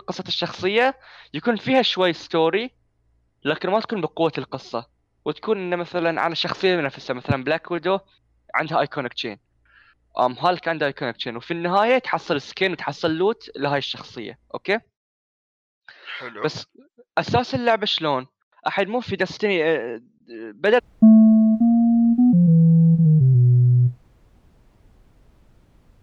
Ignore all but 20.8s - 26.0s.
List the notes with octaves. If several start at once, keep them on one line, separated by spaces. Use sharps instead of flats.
A3
A#3
B3
F3
E3
E3
D#3
C3
B2